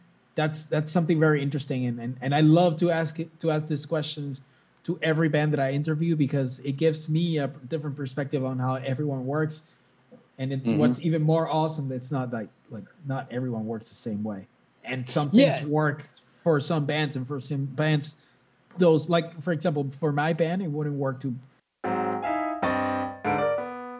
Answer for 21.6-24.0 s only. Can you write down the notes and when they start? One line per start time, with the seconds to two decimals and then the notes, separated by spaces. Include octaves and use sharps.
21.84 G#2 F#3 C4
22.23 D#4 E4 E5 F5 G#5
22.62 G2 C4 D#5 C#6 A6
23.25 G#2 D3 A4 B4 D7
23.38 A#4 D5
23.58 B3